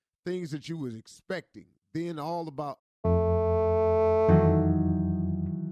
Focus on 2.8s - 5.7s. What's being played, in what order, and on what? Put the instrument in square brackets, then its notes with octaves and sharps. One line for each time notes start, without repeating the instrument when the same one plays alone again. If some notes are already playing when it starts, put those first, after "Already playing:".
[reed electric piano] F2 [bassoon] A3
[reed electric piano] F2 [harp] D#3 E3 F#3